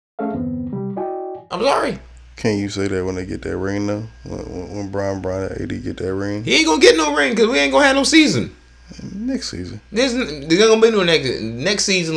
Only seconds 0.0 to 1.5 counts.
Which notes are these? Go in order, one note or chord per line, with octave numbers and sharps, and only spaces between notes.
A3 C#4 G#4 A4 E5 F5
E2 G2 D3 B3 C4
C3 G3
E4 F#4 D5 D#5 G5 G#5